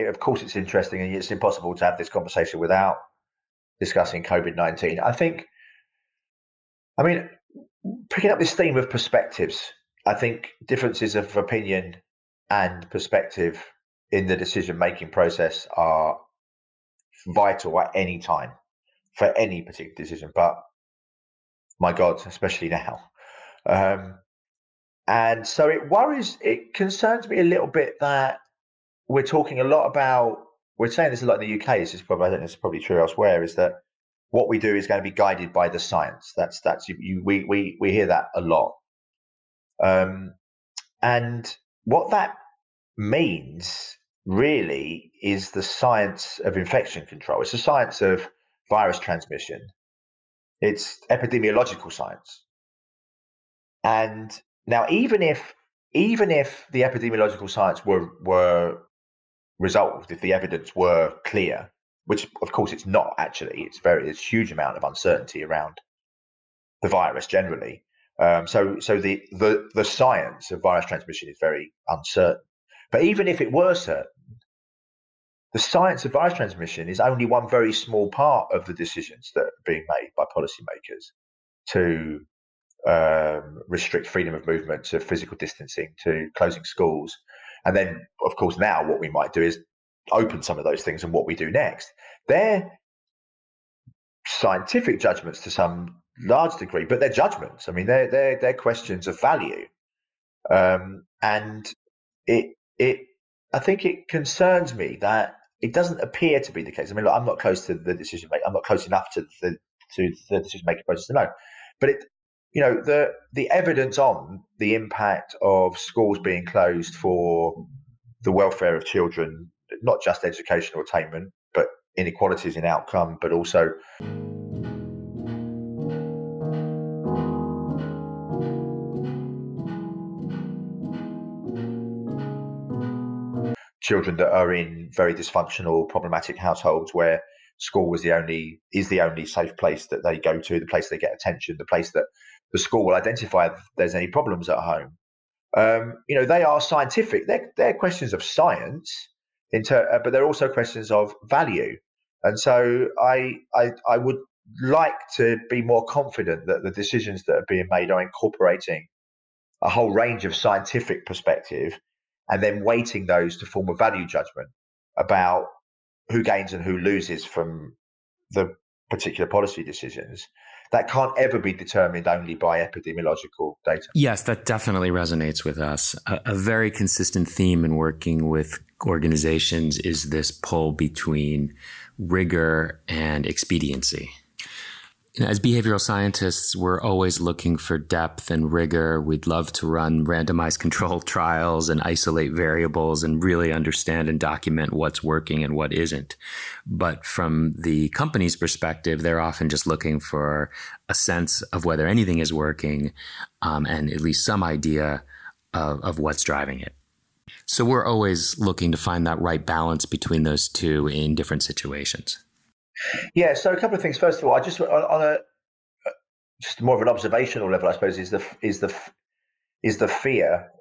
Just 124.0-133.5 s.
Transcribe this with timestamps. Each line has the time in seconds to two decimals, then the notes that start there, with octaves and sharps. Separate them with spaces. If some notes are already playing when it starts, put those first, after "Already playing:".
Already playing: G#2 D#3 A#3 D#4 G#4
124.52 E2 B2 G#3 D#4 G#4
125.14 A#2 A#3 D#4
125.77 D#3 A#3 C#4
126.40 D#3 A#3 D#4
127.04 E2 D#3 G#3 B3 F#4
127.67 D#3 G#3 C#4
128.29 C#3 E3 A#3 D#4 F#4
128.92 C#3 G#3 B3 F#4
129.55 F#2 E3 G#3
130.18 F#2 D#3 G#3 B3
130.81 E3 G#3 B3 D#4
131.44 A#2 A#3 C#4 F#4
132.07 C#3 G#3 D#4 G#4
132.70 B2 G#3 B3
133.33 B2 A#3 D#4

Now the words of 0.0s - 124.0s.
Of course it's interesting and it's impossible to have this conversation without discussing covid-19 i think i mean picking up this theme of perspectives i think differences of opinion and perspective in the decision making process are vital at any time for any particular decision. But my God, especially now. Um, and so it worries, it concerns me a little bit that we're talking a lot about, we're saying this a lot in the UK, this is probably, I think this is probably true elsewhere, is that what we do is going to be guided by the science. That's, that's, you, we, we, we hear that a lot. Um, and what that means really is the science of infection control. It's the science of virus transmission. It's epidemiological science. And now, even if even if the epidemiological science were were resolved, if the evidence were clear, which of course it's not actually, it's very a huge amount of uncertainty around the virus generally. Um, so so the, the the science of virus transmission is very uncertain. But even if it were certain, the science of virus transmission is only one very small part of the decisions that are being made by policymakers to um, restrict freedom of movement, to physical distancing, to closing schools. And then, of course, now what we might do is open some of those things and what we do next. They're scientific judgments to some large degree, but they're judgments. I mean, they're, they're, they're questions of value. Um, and it, it, I think it concerns me that it doesn't appear to be the case. I mean, look, I'm not close to the decision making. I'm not close enough to the to the decision making process to know. But it, you know, the the evidence on the impact of schools being closed for the welfare of children, not just educational attainment, but inequalities in outcome, but also